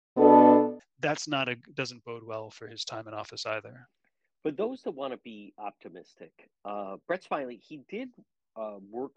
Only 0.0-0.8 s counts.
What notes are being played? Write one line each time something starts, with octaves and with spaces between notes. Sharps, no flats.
B2 B3 D4 A4